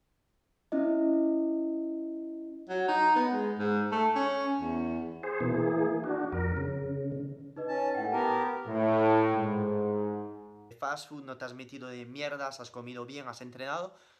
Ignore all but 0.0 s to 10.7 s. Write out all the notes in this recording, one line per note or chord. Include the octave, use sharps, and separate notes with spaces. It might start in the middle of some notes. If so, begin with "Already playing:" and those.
C#4 E4 D#5
F#3
D#4
B3
G#3
G#2
A3
C#4
E2
G#4 C5
B2 E3 A#3
E3 A#3 G#4
D4 F#4
F2 A#4
C#3
D#4 B4 D#5
C#4 A5
A2 F#5 G5
B3 G4 A#4 A5 A#5
A2
G#2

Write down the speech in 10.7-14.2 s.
fast food, no te has metido de mierdas, has comido bien, has entrenado,